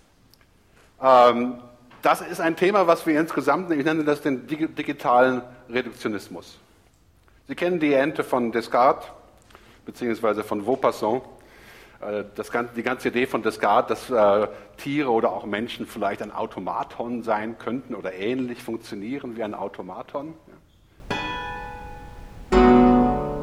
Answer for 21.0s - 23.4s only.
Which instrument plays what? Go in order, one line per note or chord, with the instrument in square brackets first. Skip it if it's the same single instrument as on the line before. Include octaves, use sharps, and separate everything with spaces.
[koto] B4 G#5 A5
[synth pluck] G1 G#3 F#4 [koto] D3 F#3 A3 [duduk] B3